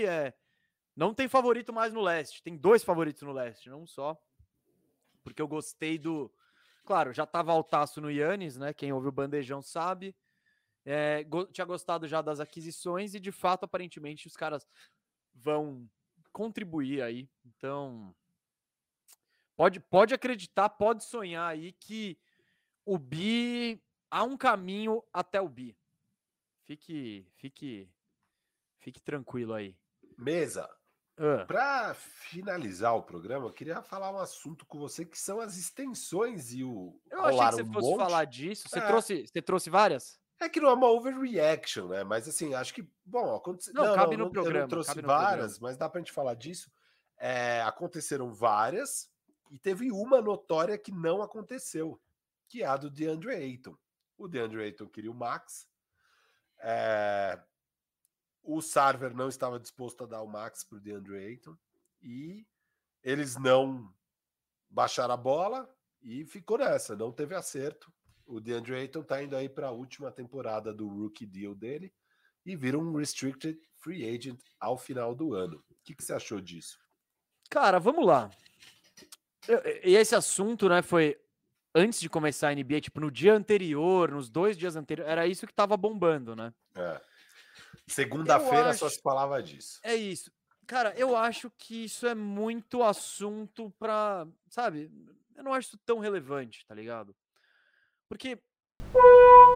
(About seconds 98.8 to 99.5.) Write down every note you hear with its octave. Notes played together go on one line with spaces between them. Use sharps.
B4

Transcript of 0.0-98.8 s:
É, não tem favorito mais no leste. Tem dois favoritos no leste, não só. Porque eu gostei do. Claro, já tava altaço no Yannis, né? Quem ouve o bandejão sabe. É, go tinha gostado já das aquisições e de fato, aparentemente, os caras vão contribuir aí. Então, pode, pode acreditar, pode sonhar aí que o Bi há um caminho até o Bi. Fique, fique, fique tranquilo aí. Mesa. Uh. Para finalizar o programa, eu queria falar um assunto com você que são as extensões e o. Eu achei que você um fosse monte. falar disso. Você, é. trouxe, você trouxe várias? É que não é uma overreaction, né? Mas assim, acho que, bom, aconteceu. Não, não, cabe não, no programa. Eu não trouxe várias, mas dá pra gente falar disso. É, aconteceram várias e teve uma notória que não aconteceu, que é a do DeAndre Ayton. O DeAndre Ayton queria o Max. É, o Sarver não estava disposto a dar o Max para o DeAndre Ayton e eles não baixaram a bola e ficou nessa, não teve acerto. O DeAndre Ayton tá indo aí para a última temporada do rookie deal dele e vira um restricted free agent ao final do ano. O que, que você achou disso? Cara, vamos lá. E esse assunto, né, foi antes de começar a NBA, tipo, no dia anterior, nos dois dias anteriores, era isso que tava bombando, né? É. Segunda-feira acho... só se falava disso. É isso. Cara, eu acho que isso é muito assunto pra, sabe? Eu não acho isso tão relevante, tá ligado? Porque